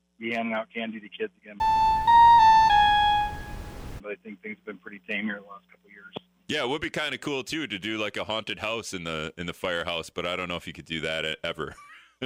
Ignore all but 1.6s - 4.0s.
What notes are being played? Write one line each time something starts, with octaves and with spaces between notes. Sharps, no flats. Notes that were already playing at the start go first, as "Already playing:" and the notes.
Already playing: A5
A#5
A5
G#5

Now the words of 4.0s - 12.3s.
But I think things have been pretty tame here the last couple of years. Yeah, it would be kind of cool too to do like a haunted house in the in the firehouse, but I don't know if you could do that e- ever.